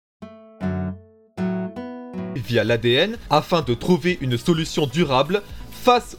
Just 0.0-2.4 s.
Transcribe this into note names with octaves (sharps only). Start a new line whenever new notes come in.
A3
F#2 D3 F#3
A2 F#3 A3
B3
A2 F#3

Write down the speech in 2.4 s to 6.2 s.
via l'ADN afin de trouver une solution durable face